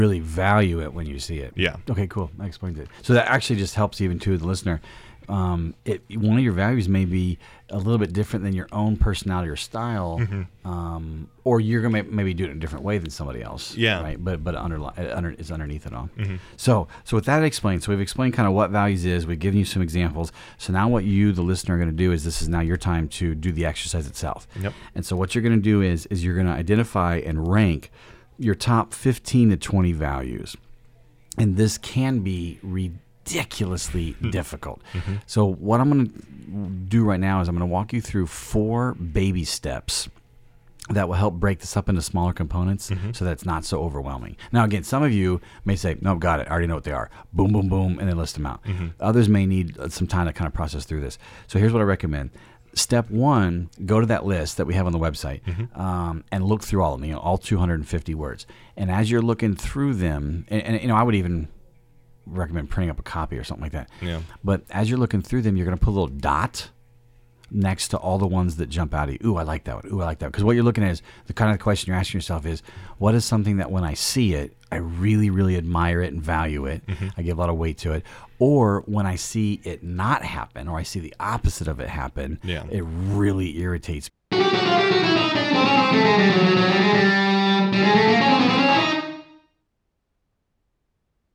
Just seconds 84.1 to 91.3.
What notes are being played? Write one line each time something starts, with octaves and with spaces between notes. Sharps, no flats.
F#4
G4
F#4
F4
G4
F#4
E4
D#4
D4
C4
C#4
C4
A3
G#3
G3
F#3
F#3
F#3
G3
G#3
G3
G3
G#3
A3
A#3
C#4
C4
B3
C4
C#4
E4
D#4